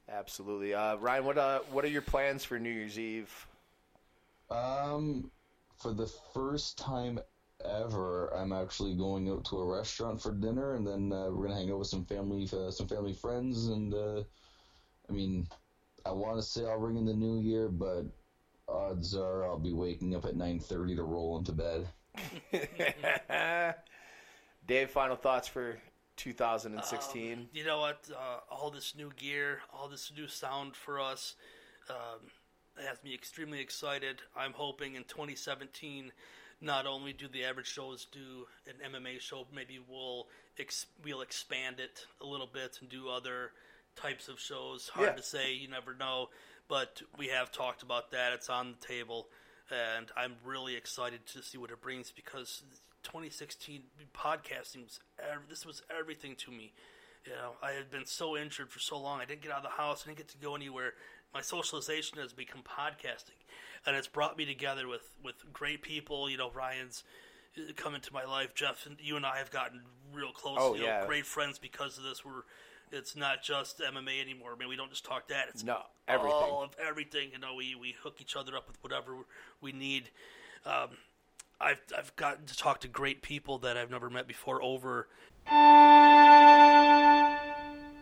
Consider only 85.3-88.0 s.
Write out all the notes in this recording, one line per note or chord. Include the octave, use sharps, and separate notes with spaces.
D4 A5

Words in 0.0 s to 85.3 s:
Absolutely. Uh, Ryan, what uh, what are your plans for New Year's Eve? Um, for the first time ever, I'm actually going out to a restaurant for dinner, and then uh, we're gonna hang out with some family, uh, some family friends, and uh, I mean, I want to say I'll ring in the new year, but odds are I'll be waking up at 9:30 to roll into bed. Dave, final thoughts for 2016. You know what? Uh, all this new gear, all this new sound for us, um, has me extremely excited. I'm hoping in 2017, not only do the average shows do an MMA show, maybe we'll ex- we'll expand it a little bit and do other types of shows. Hard Yeah. to say, you never know, but we have talked about that. It's on the table, and I'm really excited to see what it brings because 2016 podcasting was ev- this was everything to me. You know, I had been so injured for so long. I didn't get out of the house. I didn't get to go anywhere. My socialization has become podcasting, and it's brought me together with with great people. You know, Ryan's uh, come into my life. Jeff, and you and I have gotten real close. Oh, you know, yeah. great friends because of this. We're it's not just MMA anymore. I mean, we don't just talk that. It's No, everything. all of everything. You know, we we hook each other up with whatever we need. Um, I've I've gotten to talk to great people that I've never met before over